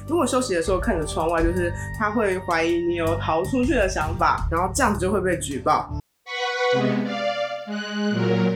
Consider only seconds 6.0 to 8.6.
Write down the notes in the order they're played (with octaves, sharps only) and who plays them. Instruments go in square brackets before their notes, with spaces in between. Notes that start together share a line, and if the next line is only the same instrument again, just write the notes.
[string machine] B4 F#5 B5 C#6
C3 G#3 B3
D5 F5
G#3 F#6
A#2 F#3 A#4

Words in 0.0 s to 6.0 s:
如果休息的时候看着窗外，就是他会怀疑你有逃出去的想法，然后这样子就会被举报。